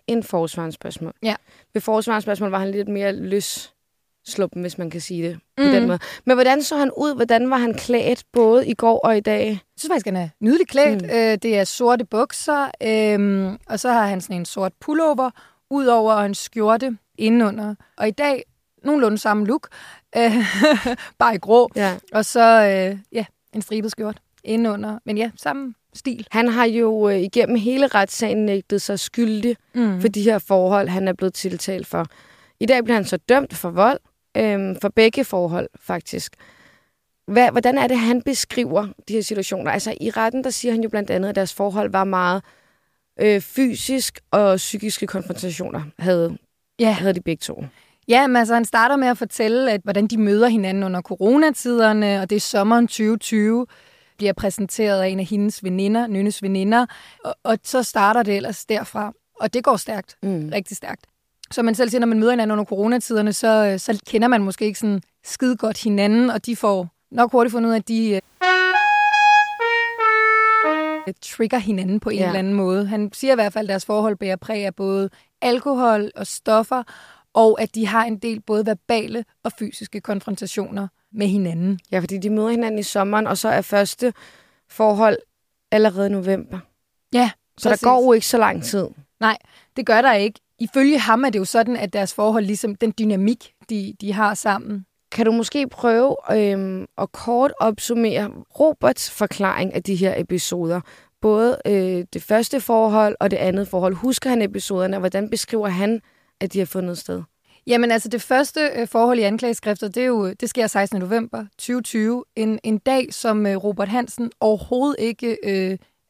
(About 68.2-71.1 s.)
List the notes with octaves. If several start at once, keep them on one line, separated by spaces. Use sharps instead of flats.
F#4
G#5
G#5
A#4
A4
D#4